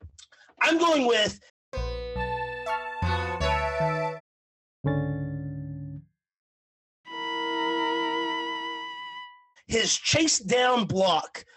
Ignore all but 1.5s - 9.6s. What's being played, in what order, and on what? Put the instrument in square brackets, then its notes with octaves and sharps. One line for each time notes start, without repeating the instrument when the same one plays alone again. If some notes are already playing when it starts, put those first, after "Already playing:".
[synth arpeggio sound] A#1 C5 [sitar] B3
[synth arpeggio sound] B1 [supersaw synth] A5
[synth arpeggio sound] E5 C#6 F6
[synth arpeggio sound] F2 [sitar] F3 B3 F#4
[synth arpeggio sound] D2 [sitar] B4 C#5 [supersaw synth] E5 A5 D7
[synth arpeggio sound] D#3
[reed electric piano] C#2 G#2 D3 C#4 A6
[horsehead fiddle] E4 A#4 [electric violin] B5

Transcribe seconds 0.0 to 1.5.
I'm going with